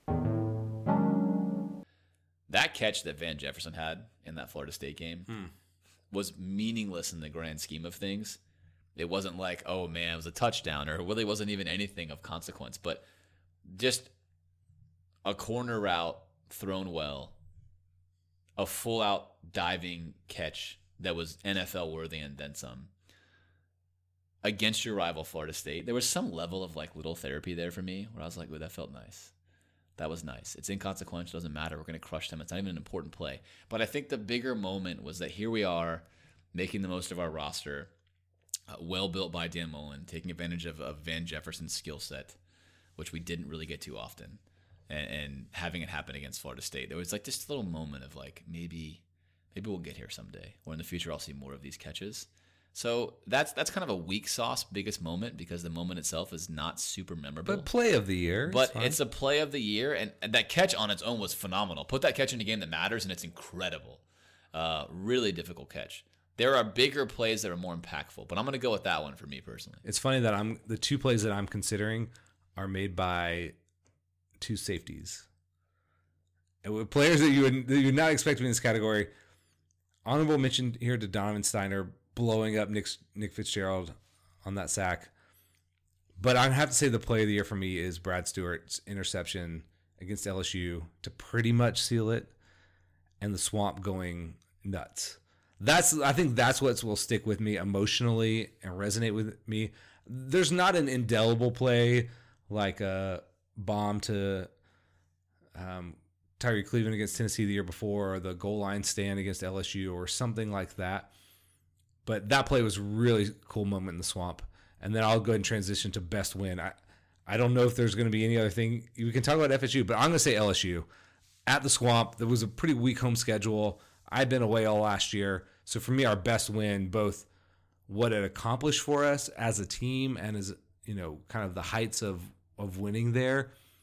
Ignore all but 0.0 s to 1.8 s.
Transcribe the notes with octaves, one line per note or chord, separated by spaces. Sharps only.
E2 A2 D#3
A2
D#3 F#3 G#3 C#4 D4